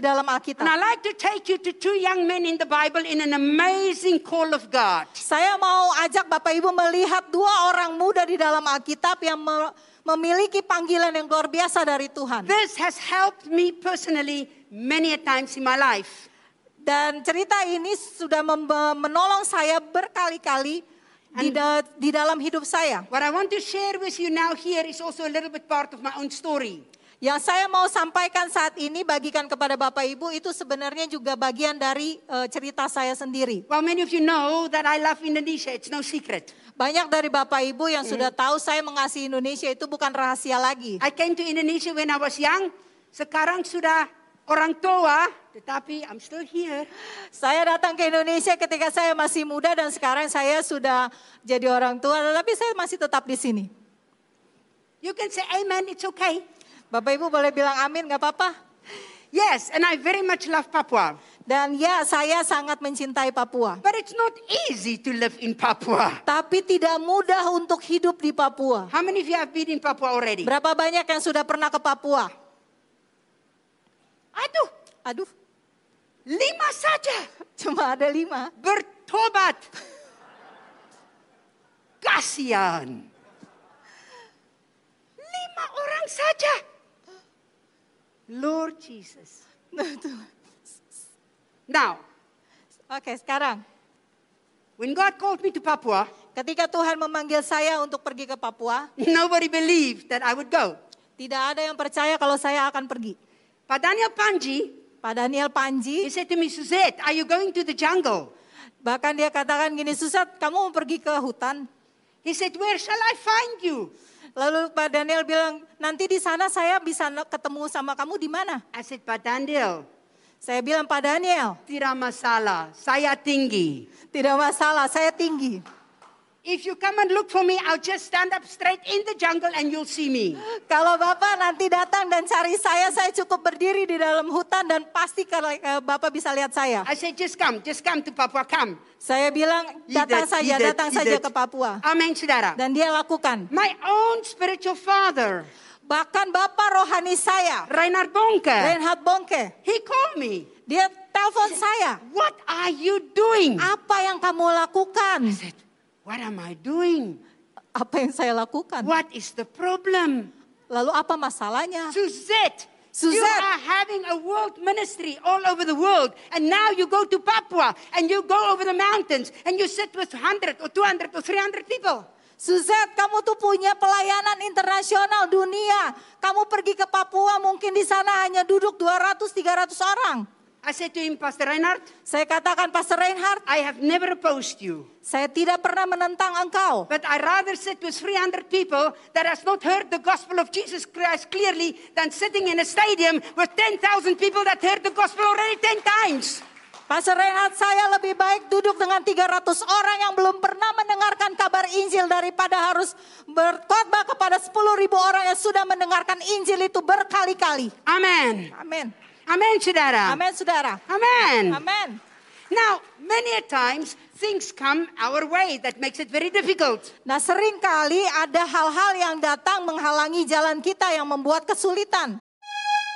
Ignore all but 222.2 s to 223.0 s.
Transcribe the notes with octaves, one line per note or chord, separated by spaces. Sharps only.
G#5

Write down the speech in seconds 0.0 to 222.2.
dalam And Alkitab. I like to take you to two young men in the Bible in an amazing call of God. Saya mau ajak Bapak Ibu melihat dua orang muda di dalam Alkitab yang me- memiliki panggilan yang luar biasa dari Tuhan. This has helped me personally many a times in my life. Dan cerita ini sudah menolong saya berkali-kali di, da- di dalam hidup saya. What I want to share with you now here is also a little bit part of my own story. Yang saya mau sampaikan saat ini bagikan kepada Bapak Ibu itu sebenarnya juga bagian dari eh, cerita saya sendiri. Well, many of you know that I love Indonesia. It's no secret. Banyak dari Bapak Ibu yang sudah tahu saya mengasihi Indonesia itu bukan rahasia lagi. I came to Indonesia when I was young. Sekarang sudah orang tua, tetapi I'm still here. Saya datang ke Indonesia ketika saya masih muda dan sekarang saya sudah jadi orang tua, tetapi saya masih tetap di sini. You can say amen, it's okay. Bapak Ibu boleh bilang amin nggak apa-apa? Yes, and I very much love Papua. Dan ya saya sangat mencintai Papua. But it's not easy to live in Papua. Tapi tidak mudah untuk hidup di Papua. How many of you have been in Papua already? Berapa banyak yang sudah pernah ke Papua? Aduh, Aduh, lima saja cuma ada lima. bertobat. Kasihan. Lima orang saja. Lord Jesus. Now, Oke, sekarang when God called me to Papua, ketika Tuhan memanggil saya untuk pergi ke Papua, nobody believed that I would go. tidak ada yang percaya kalau saya akan pergi. Pak Daniel Panji, Pak Daniel he Panji, said to me, Suzette, are you going to the jungle? bahkan dia katakan gini, Susat, kamu mau pergi ke hutan? He said, where shall I find you? Lalu Pak Daniel bilang, nanti di sana saya bisa ketemu sama kamu di mana? I said, Pak Daniel, Saya bilang, Pak Daniel, tidak masalah, saya tinggi. tidak masalah, saya tinggi. If you come and look for me, I'll just stand up straight in the jungle and you'll see me. Kalau Bapak nanti datang dan cari saya, saya cukup berdiri di dalam hutan dan pasti kalau eh, Bapak bisa lihat saya. I said, just come, just come to Papua, come. Saya bilang, datang saja, datang saja ke Papua. Amen, saudara. Dan dia lakukan. My own spiritual father, Bahkan Bapak rohani saya, Reinhard Bonke, Reinhard Bonke, he called me. dia telepon saya. What are you doing? Apa yang kamu lakukan? I said, what am I doing? Apa yang saya lakukan? What is the problem? Lalu apa masalahnya? Suzette, you Suzette. are having a world ministry all over the world. And now you go to Papua and you go over the mountains and you sit with 100 or 200 or 300 people. Suzette, kamu tuh punya pelayanan internasional dunia. Kamu pergi ke Papua, mungkin di sana hanya duduk 200-300 orang. I said to him, Pastor Reinhard, Saya katakan, Pastor Reinhardt, I have never opposed you. saya tidak pernah menentang engkau. But I rather sit with 300 people that has not heard the gospel of Jesus Christ clearly than sitting in a stadium with 10,000 people that heard the gospel already 10 times. Pastor Reinhardt, saya lebih baik duduk dengan 300 orang yang belum pernah mendengarkan kabar Injil daripada harus berkhotbah kepada 10 ribu orang yang sudah mendengarkan Injil itu berkali-kali. Amen. Amin. Amen, saudara. Amin, saudara. Amen. Amin. Now, many a times things come our way that makes it very difficult. Nah sering kali ada hal-hal yang datang menghalangi jalan kita yang membuat kesulitan.